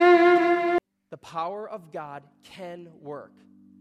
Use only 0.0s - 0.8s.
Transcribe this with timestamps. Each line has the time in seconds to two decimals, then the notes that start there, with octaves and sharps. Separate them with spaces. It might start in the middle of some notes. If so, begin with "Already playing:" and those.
Already playing: F4
0.40 F4